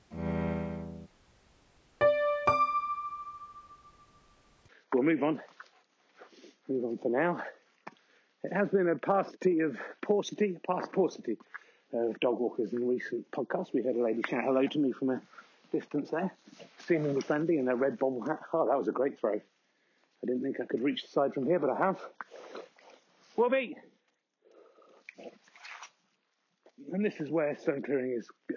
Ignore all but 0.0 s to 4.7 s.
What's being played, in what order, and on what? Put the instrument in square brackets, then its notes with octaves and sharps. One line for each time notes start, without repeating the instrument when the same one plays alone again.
[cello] E2 G3
[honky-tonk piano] D5
D6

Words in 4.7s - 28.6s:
we'll move on. Move on for now. It has been a paucity of paucity, past paucity of dog walkers in recent podcasts. We heard a lady shout hello to me from a distance there, seemingly friendly in a red bomb hat. Oh, that was a great throw. I didn't think I could reach the side from here, but I have. Wobby! And this is where stone clearing is